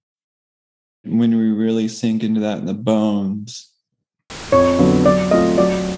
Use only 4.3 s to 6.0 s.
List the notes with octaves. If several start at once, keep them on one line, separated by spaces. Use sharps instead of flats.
F2 C#5
D3 F#3 B3
F#3 D5
A3 C4 F4 D#5
F#3 D5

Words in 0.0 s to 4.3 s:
When we really sink into that in the bones,